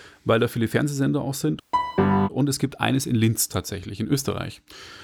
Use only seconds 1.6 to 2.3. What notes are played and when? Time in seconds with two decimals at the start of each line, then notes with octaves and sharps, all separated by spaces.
1.73 B5
1.98 G2 D3 G3 B3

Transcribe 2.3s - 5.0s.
Und es gibt eines in Linz tatsächlich, in Österreich.